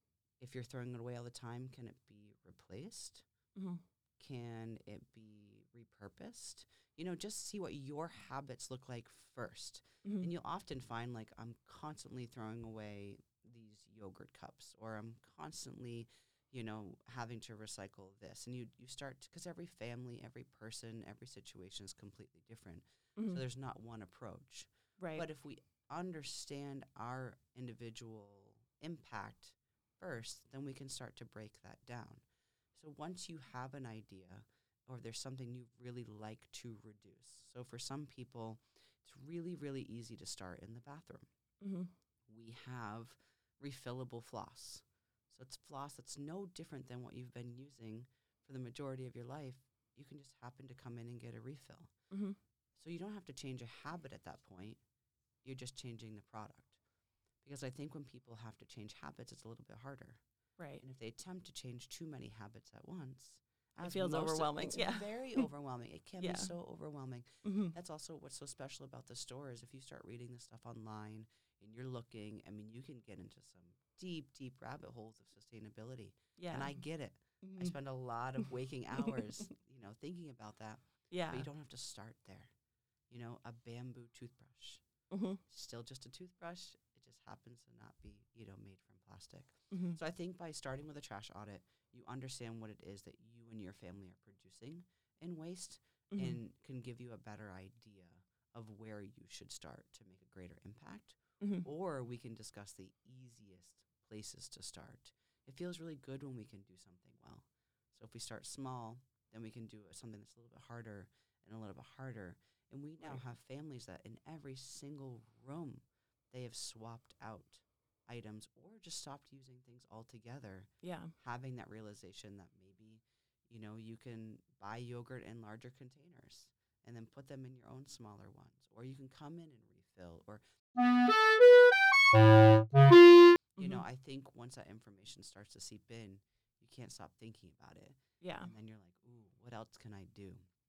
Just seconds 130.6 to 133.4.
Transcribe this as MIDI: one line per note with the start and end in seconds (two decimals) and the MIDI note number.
130.78 131.05 59
131.09 131.35 69
131.40 131.67 71
131.72 131.91 79
131.92 132.14 85
132.14 132.56 45
132.75 132.90 49
132.91 133.33 65